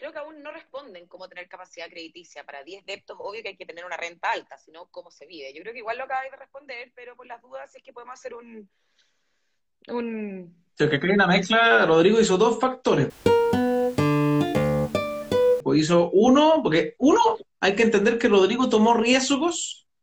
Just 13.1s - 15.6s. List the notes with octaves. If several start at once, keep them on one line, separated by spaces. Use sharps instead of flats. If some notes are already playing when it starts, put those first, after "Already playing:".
A#4
B3
D3
F4
D2
D5
B4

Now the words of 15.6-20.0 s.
Pues hizo uno, porque uno, hay que entender que Rodrigo tomó riesgos